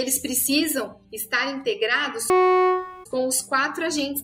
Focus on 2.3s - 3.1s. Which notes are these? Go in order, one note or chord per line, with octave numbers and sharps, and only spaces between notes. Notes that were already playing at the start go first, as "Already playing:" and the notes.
Already playing: F#4